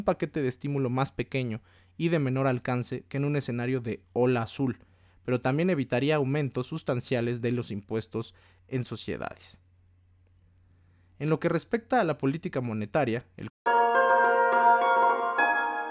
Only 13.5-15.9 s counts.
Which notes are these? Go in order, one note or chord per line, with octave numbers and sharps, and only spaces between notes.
A#3 C#5
C5
A#3
A#4
A#3 F5
C#6
A#3
C6
C#6
D#4 G#5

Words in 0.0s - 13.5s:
paquete de estímulo más pequeño y de menor alcance que en un escenario de ola azul, pero también evitaría aumentos sustanciales de los impuestos en sociedades. En lo que respecta a la política monetaria, el